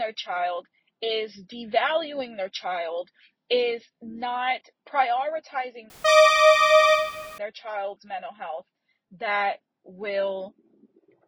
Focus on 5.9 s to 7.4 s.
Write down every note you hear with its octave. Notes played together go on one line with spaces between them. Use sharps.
D#5 D6